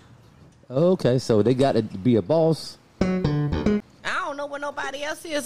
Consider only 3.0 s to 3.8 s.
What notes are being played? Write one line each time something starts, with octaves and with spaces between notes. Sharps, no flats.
F#3
D3
D2
G#3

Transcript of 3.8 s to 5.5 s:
I don't know what nobody else is.